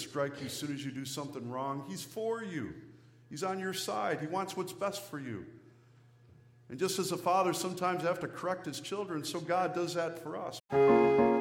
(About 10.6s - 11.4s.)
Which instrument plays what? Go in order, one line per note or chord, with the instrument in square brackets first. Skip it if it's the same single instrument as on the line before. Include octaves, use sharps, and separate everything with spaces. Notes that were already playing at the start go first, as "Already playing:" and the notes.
[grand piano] C#3 [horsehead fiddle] G#4
[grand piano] A#3 C#4 F4
C#3
A#3 C#4 F4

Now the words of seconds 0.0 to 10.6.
strike you as soon as you do something wrong. He's for you. He's on your side. He wants what's best for you. And just as a father sometimes have to correct his children, so God does that for us,